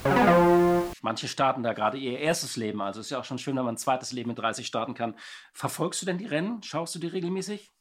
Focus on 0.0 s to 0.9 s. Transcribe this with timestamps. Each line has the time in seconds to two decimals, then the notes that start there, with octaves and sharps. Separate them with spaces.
0.05 C#3
0.11 F#3
0.16 B3
0.22 G#3
0.27 F3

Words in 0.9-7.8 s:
Manche starten da gerade ihr erstes Leben. Also ist ja auch schon schön, wenn man ein zweites Leben mit 30 starten kann. Verfolgst du denn die Rennen? Schaust du die regelmäßig?